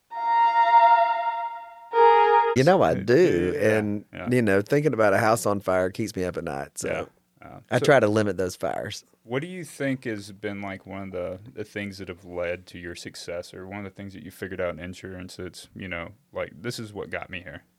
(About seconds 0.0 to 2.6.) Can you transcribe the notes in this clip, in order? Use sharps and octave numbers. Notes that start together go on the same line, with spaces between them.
F5 A#5
G#4 A#4